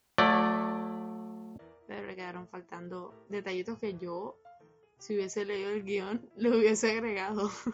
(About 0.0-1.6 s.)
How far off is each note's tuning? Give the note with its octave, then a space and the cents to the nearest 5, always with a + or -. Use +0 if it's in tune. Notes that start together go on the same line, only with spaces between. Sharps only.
F#3 -35 A3 +0 D5 +0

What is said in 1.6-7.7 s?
pero le quedaron faltando detallitos que yo, si hubiese leído el guion, le hubiese agregado.